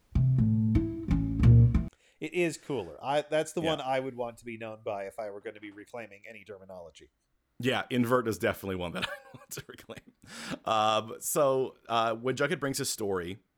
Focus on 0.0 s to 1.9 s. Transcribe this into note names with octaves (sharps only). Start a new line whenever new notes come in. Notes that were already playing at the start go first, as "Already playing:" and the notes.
C3
A2
E4
A1 C#4
C#2 A#2
E3